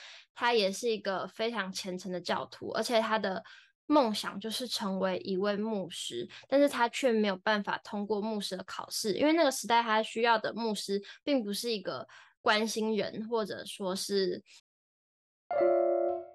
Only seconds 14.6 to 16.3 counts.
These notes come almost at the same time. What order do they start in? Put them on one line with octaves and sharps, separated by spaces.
F5 D5 C#5 E5 F4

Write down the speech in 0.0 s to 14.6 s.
他也是一个非常虔诚的教徒，而且他的梦想就是成为一位牧师，但是他却没有办法通过牧师的考试，因为那个时代他需要的牧师并不是一个关心人，或者说是